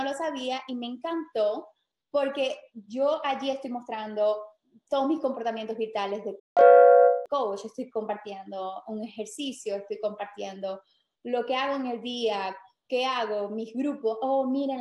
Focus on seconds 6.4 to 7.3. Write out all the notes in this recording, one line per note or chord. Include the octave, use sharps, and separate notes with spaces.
B4 C#5 F5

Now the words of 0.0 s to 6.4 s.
lo sabía y me encantó porque yo allí estoy mostrando todos mis comportamientos vitales de